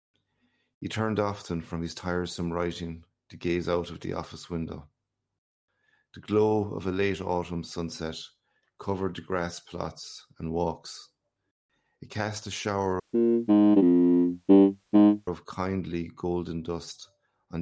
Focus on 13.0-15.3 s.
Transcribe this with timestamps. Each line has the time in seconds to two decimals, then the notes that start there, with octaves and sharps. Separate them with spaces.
13.14 A#2
13.48 G#2
13.76 G2
13.82 F2
14.49 G2
14.94 G#2